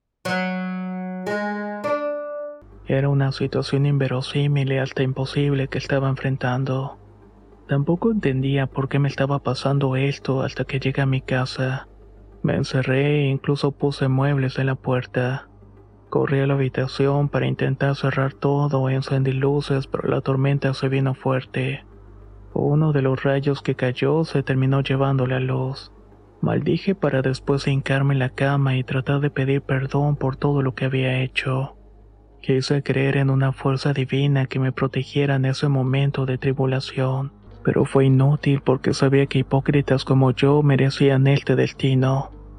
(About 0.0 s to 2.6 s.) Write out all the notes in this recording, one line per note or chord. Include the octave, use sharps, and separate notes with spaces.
F#3
G#3
D4